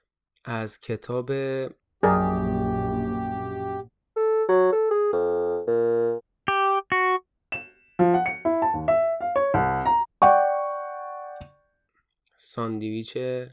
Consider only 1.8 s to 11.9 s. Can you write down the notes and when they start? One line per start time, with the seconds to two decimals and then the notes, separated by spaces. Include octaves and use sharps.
2.03 A#1 F#2 G4 G#4 A#4 D5
4.16 A4
4.49 F#3
4.72 A4
4.91 G#4
5.12 F2
5.67 A#2
6.48 G4
6.92 F#4
7.52 E7
7.99 F3
8.14 F#5
8.26 C#7
8.45 E4
8.62 A5
8.73 D#2
8.88 E5
9.21 F5
9.36 C#5
9.54 C2
9.86 A#5
10.22 D5 F#5 G5 C#6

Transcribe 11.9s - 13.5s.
ساندویچ